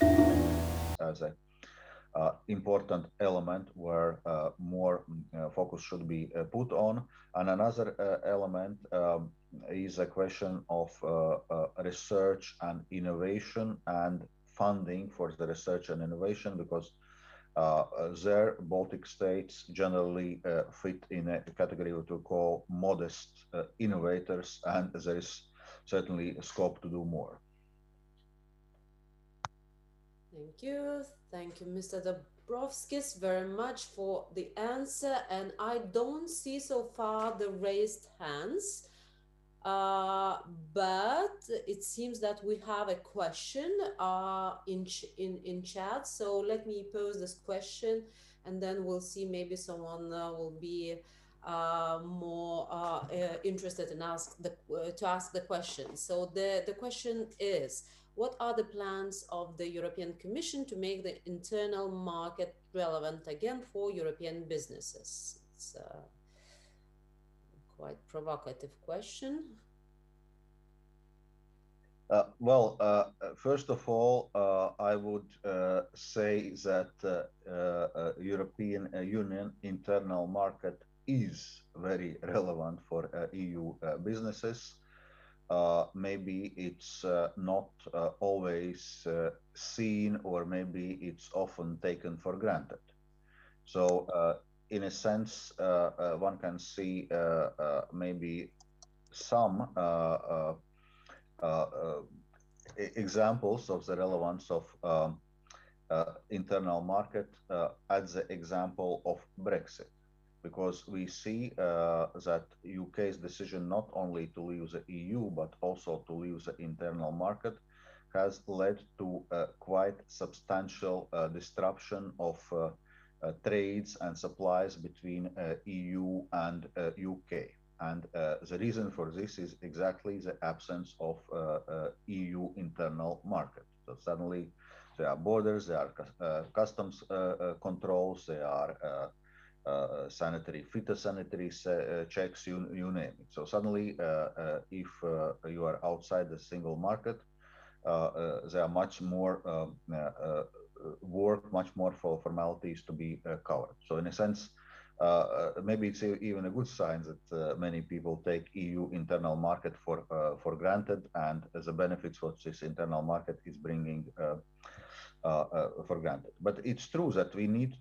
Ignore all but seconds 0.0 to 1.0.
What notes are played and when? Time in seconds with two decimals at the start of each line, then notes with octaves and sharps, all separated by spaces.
0.01 E2 E5
0.18 E2 E5
0.30 D5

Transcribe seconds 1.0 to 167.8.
as a uh, important element where uh, more mm, uh, focus should be put on. And another element um, is a question of research and innovation and funding for the research and innovation because uh, their Baltic states generally uh, fit in a category what we call modest uh, innovators, and there is certainly scope to do more. Thank you. Thank you, Mr. Dombrovskis, very much for the answer. And I don't see so far the raised hands. Uh, but it seems that we have a question uh, in, in, in chat. So let me pose this question and then we'll see maybe someone uh, will be uh, more uh, uh, interested in ask the, to ask the question. So the, the question is, what are the plans of the European Commission to make the internal market relevant again for European businesses? It's quite provocative question. Uh, well, uh, first of all, uh, I would uh, say that uh, uh, European Union internal market is very relevant for EU businesses. maybe it's not always seen, or maybe it's often taken for granted. So, in a sense, one can see maybe some uh, uh, examples of the relevance of um, uh, internal market at the example of Brexit. Because we see uh, that UK's decision not only to leave the EU but also to leave the internal market has led to uh, quite substantial uh, disruption of trades and supplies between EU and UK. And uh, the reason for this is exactly the absence of uh, uh, EU internal market. So suddenly there are borders, there are uh, customs uh, uh, controls, there are sanitary, phytosanitary checks, you, you name it. So suddenly, if you are outside the single market, there are much more um, work, much more for formalities to be covered. So in a sense, uh, maybe it's even a good sign that uh, many people take EU internal market for uh, for granted, and the benefits what this internal market is bringing uh, uh, for granted. But it's true that we need